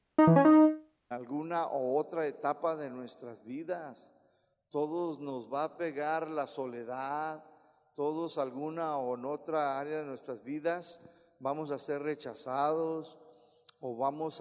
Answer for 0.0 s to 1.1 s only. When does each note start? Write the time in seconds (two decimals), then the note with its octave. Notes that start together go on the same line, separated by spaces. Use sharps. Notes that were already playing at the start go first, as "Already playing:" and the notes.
0.18 D#4
0.27 E3
0.36 C#4
0.45 D#4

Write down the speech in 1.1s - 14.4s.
alguna o otra etapa de nuestras vidas. Todos nos va a pegar la soledad, todos alguna o en otra área de nuestras vidas vamos a ser rechazados o vamos